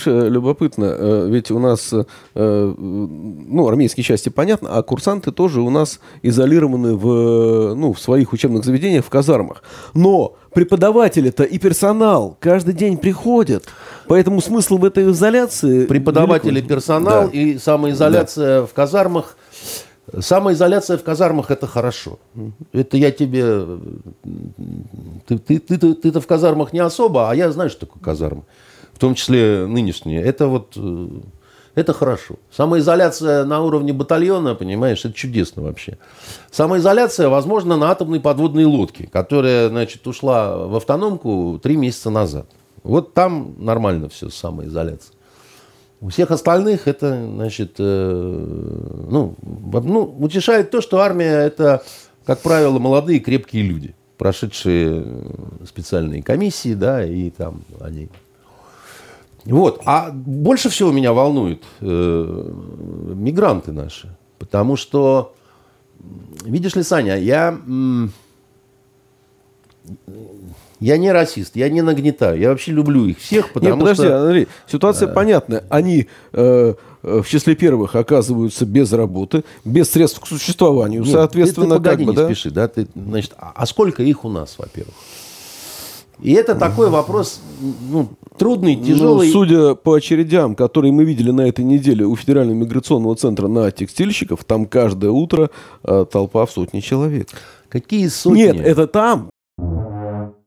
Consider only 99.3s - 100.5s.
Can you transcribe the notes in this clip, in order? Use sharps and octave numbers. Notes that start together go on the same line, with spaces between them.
F2
E2
A2
G#2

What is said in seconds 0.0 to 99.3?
э, любопытно, э, ведь у нас, э, ну, армейские части понятно, а курсанты тоже у нас изолированы в, ну, в своих учебных заведениях, в казармах. Но преподаватели-то и персонал каждый день приходят. Поэтому смысл в этой изоляции... Преподаватели, велико... персонал да. и самоизоляция да. в казармах Самоизоляция в казармах это хорошо. Это я тебе... Ты, ты, ты, ты, ты-то в казармах не особо, а я знаю, что такое казармы. В том числе нынешние. Это вот... Э, это хорошо. Самоизоляция на уровне батальона, понимаешь, это чудесно вообще. Самоизоляция, возможно, на атомной подводной лодке, которая, значит, ушла в автономку три месяца назад. Вот там нормально все с самоизоляцией. У всех остальных это, значит, э, ну, ну, утешает то, что армия это, как правило, молодые крепкие люди, прошедшие специальные комиссии, да, и там они. Вот. А больше всего меня волнуют э, мигранты наши, потому что, видишь ли, Саня, я я не расист, я не нагнетаю. Я вообще люблю их всех, потому Нет, подожди, что... Андрей, ситуация а... понятна. Они э, в числе первых оказываются без работы, без средств к существованию. Нет, Соответственно, ты, ты погоди, как бы, не да? спеши, да? Ты, значит, а, а сколько их у нас, во-первых? И это такой вопрос, ну, трудный, тяжелый. Ну, судя по очередям, которые мы видели на этой неделе у Федерального миграционного центра на текстильщиков, там каждое утро э, толпа в сотни человек. Какие сотни? Нет, это там